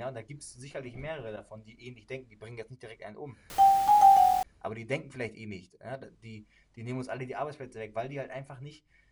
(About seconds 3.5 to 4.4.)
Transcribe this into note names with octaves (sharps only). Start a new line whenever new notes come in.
G5
G#5
G5
F#5